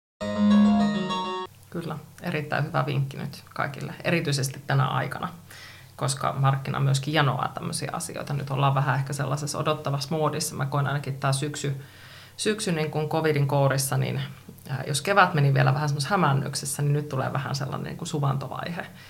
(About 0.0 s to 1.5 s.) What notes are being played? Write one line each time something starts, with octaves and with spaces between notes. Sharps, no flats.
G#2 D#5
G#2
C#2 C#5
C#2 F5
D#3 D#5
F#3
F#3 C#5
F#3